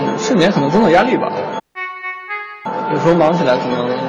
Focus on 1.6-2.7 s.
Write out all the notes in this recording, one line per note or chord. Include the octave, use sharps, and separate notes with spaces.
F#4
F#4
G#4